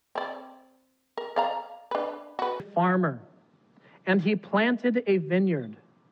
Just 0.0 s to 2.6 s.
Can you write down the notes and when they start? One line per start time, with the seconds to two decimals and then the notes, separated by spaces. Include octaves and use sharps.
0.15 C4 D5
1.17 A#4
1.36 D5 F5 A#5
1.91 D4 B4
2.39 F#4 B4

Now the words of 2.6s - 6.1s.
farmer and he planted a vineyard.